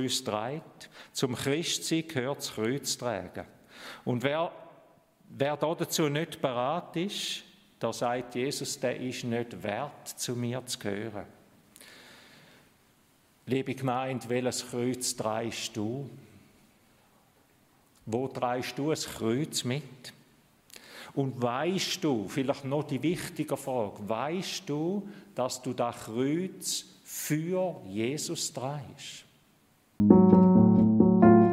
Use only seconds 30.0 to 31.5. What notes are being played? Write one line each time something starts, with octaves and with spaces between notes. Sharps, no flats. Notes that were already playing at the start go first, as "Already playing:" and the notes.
Already playing: G#2
F#3
F#3
A2
A2
F#3
A2 F4